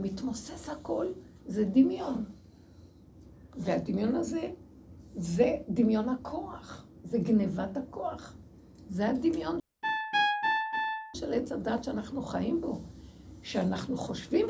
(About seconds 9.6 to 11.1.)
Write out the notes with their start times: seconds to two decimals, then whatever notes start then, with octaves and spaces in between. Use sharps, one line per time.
9.84 A5
10.14 G#5
10.43 A5
10.73 A5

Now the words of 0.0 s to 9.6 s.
מתמוסס הכל, זה דמיון. והדמיון הזה, זה דמיון הכוח, זה גנבת הכוח. זה הדמיון